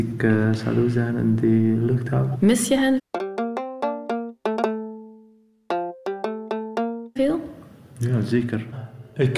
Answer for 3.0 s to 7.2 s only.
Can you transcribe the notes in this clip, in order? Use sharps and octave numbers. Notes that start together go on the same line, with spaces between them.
F3
G3
A#3
C4
A#3 D4
A#3
A3
A#3
A3
F3
G3
A3
A3
A#3